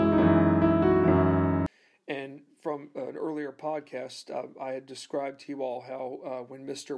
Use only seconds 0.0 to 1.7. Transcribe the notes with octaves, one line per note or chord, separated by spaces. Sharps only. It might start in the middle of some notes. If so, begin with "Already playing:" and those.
Already playing: F#2 E3 F#3 G#3 E4
D#4
F#2 E3 E4
E4
F#4
F#2 E3 E4